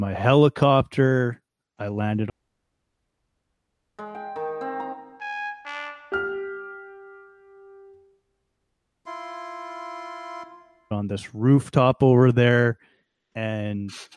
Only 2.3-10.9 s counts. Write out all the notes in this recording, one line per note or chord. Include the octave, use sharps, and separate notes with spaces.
G#3
G5
D#3
C4
A#5
G#5
D4
G4 F6
E4 F4 C6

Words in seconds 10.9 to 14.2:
on this rooftop over there, and